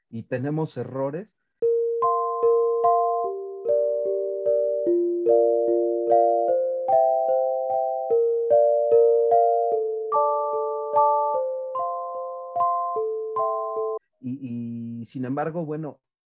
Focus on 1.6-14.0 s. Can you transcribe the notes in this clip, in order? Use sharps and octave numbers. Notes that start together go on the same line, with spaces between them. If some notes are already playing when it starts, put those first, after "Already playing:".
A#4
F5 C6
A#4
F5 C6
G4
A#4 D5
G4
A#4 D5
F4
A#4 D5 F5
F4
A#4 D5 F5
C5
E5 G5
C5
E5 G5
A#4
D5 F5
A#4
D5 F5
A4
D5 A5 D6
A4
D5 A5 D6
C5
F5 C6
C5
F5 C6
A4
E5 G5 C6
A4